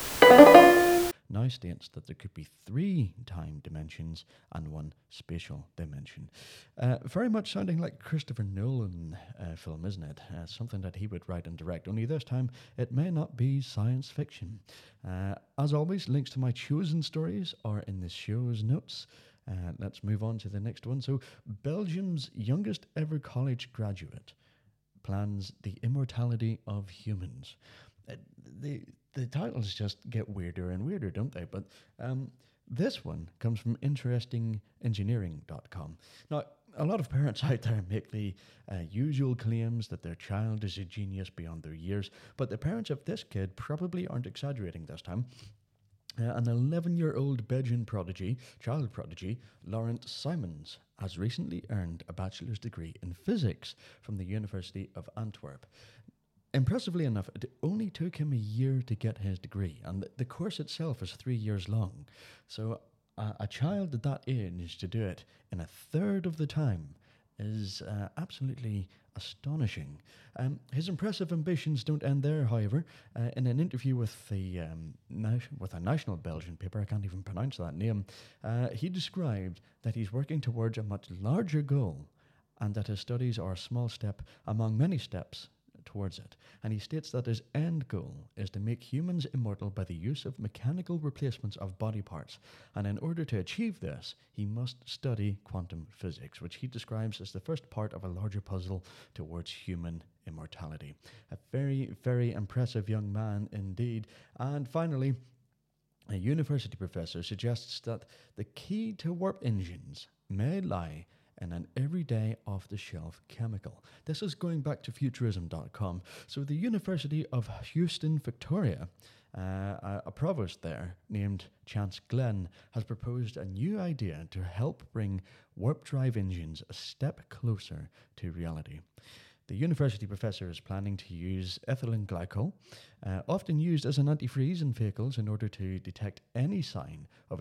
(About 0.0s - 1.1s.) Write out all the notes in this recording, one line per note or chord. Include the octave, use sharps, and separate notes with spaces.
B4
B3
D4
B4
F4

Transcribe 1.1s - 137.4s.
now states that there could be three time dimensions and one spatial dimension. Uh, very much sounding like Christopher Nolan uh, film, isn't it? Uh, something that he would write and direct. Only this time, it may not be science fiction. Uh, as always, links to my chosen stories are in the show's notes. Uh, let's move on to the next one. So, Belgium's youngest ever college graduate plans the immortality of humans. Uh, the the titles just get weirder and weirder, don't they? But um, this one comes from interestingengineering.com. Now, a lot of parents out there make the uh, usual claims that their child is a genius beyond their years, but the parents of this kid probably aren't exaggerating this time. Uh, an 11 year old Belgian prodigy, child prodigy, Laurent Simons, has recently earned a bachelor's degree in physics from the University of Antwerp. Impressively enough, it only took him a year to get his degree, and the course itself is three years long. So, uh, a child at that age to do it in a third of the time is uh, absolutely astonishing. Um, his impressive ambitions don't end there, however. Uh, in an interview with the um, with a national Belgian paper, I can't even pronounce that name, uh, he described that he's working towards a much larger goal, and that his studies are a small step among many steps towards it. And he states that his end goal is to make humans immortal by the use of mechanical replacements of body parts. And in order to achieve this, he must study quantum physics, which he describes as the first part of a larger puzzle towards human immortality. A very, very impressive young man indeed. And finally, a university professor suggests that the key to warp engines may lie in an everyday off the shelf chemical. This is going back to futurism.com. So, the University of Houston, Victoria, uh, a provost there named Chance Glenn has proposed a new idea to help bring warp drive engines a step closer to reality. The university professor is planning to use ethylene glycol, uh, often used as an antifreeze in vehicles, in order to detect any sign of